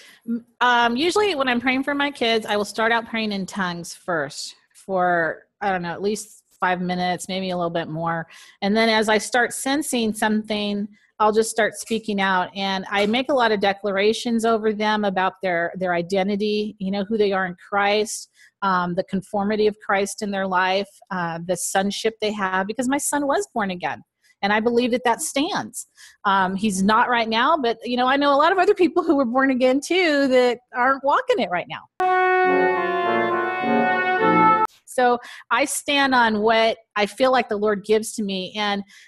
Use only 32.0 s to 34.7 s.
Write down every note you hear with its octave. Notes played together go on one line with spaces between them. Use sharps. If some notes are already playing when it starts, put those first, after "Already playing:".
Already playing: F#4
F#2 C#3 F3
F4
A#1 A#2 A3 C#4
F#4
D#2 C#3 F3
A#2 F3 C4 D#4 A4